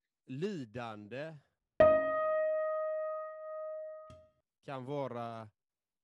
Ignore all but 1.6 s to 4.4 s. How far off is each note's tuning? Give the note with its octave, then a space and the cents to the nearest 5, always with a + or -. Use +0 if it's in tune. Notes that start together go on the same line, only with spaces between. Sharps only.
D#5 +5